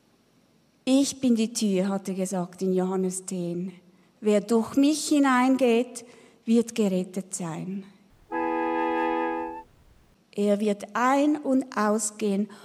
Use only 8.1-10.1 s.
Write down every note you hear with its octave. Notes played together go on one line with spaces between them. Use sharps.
B3 E4 G#4 G#5 A5